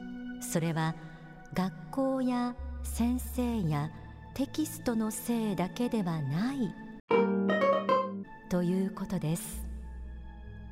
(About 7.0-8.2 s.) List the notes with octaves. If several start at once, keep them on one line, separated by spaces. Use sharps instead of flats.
G#2 G3 A#3 A#4
D#5
C#5
D#5
C5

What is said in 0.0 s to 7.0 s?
それは学校や先生やテキストのせいだけではない